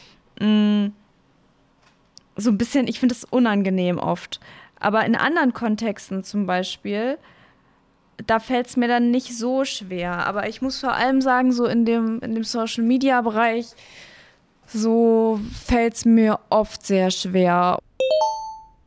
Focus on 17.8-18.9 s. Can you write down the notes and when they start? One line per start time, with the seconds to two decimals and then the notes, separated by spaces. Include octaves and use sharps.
18.00 C5
18.11 D#5
18.21 A5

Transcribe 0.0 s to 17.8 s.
mh, mm, so ein bisschen, ich finde es unangenehm oft. Aber in anderen Kontexten zum Beispiel, da fällt es mir dann nicht so schwer. Aber ich muss vor allem sagen, so in dem, in dem Social-Media-Bereich, so fällt es mir oft sehr schwer.